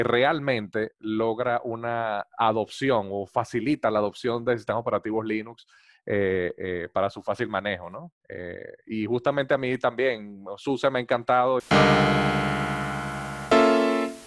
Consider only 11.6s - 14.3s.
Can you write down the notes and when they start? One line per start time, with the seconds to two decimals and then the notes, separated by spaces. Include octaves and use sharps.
11.71 C#2 D3 G3 A#4 D#5 D6
13.51 A#3 C#4 F4 A4 E5